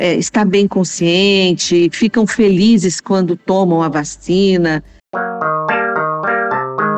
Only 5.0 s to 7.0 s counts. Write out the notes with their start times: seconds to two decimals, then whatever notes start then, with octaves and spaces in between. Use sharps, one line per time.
5.13 F#3 A#3
5.41 D#3
5.68 G3 A#3 A5
5.96 D#3 A#5
6.23 G3 A#3
6.51 C3 A5
6.78 D#3 G#3